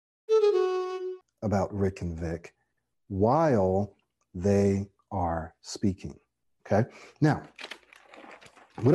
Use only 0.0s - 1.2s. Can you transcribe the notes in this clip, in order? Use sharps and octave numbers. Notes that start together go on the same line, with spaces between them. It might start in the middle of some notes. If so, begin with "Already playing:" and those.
A4
G#4
F#4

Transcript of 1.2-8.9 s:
about Rick and Vic while they are speaking. Okay. Now, what